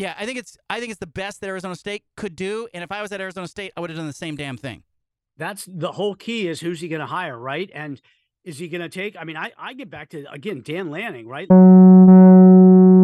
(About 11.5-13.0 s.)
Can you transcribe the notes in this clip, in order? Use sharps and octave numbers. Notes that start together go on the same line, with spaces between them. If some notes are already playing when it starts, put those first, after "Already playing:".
Already playing: F#3
F#3